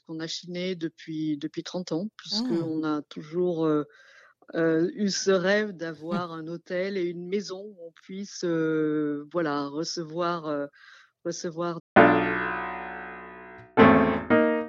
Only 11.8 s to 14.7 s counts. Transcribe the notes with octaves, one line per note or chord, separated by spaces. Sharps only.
B1 D4 F4 A4
G#1 E2 A3 C4 C#4 A4
A#3 D#4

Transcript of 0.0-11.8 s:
qu'on a chinés depuis depuis 30 ans, puisqu'on ah. a toujours euh, euh, eu ce rêve d'avoir un hôtel et une maison où on puisse voilà recevoir recevoir